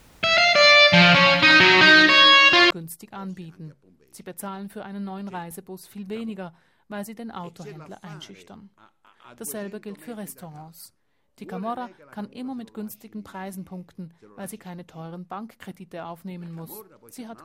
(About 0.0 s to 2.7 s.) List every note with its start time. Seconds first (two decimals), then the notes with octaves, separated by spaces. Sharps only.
0.24 E5
0.38 F5
0.55 D5
0.93 F3
1.15 C#4
1.43 D#4
1.60 F#3
1.81 D#4
2.09 C#5
2.53 F4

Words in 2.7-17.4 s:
günstig anbieten. Sie bezahlen für einen neuen Reisebus viel weniger, weil sie den Autohändler einschüchtern. Dasselbe gilt für Restaurants. Die Camorra kann immer mit günstigen Preisen punkten, weil sie keine teuren Bankkredite aufnehmen muss. Sie hat